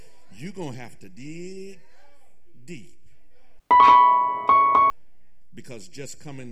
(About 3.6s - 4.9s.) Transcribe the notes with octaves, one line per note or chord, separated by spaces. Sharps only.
B5
C#6
B5
C#6
C#6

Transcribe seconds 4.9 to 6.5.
Because just coming